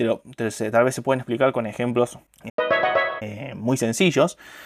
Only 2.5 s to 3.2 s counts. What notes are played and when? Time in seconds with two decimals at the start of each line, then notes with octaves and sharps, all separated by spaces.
2.58 B4 D#5
2.71 C#5 E5
2.83 D#5 F#5
2.95 C#5 E5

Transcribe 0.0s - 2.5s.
lo, tal vez se pueden explicar con ejemplos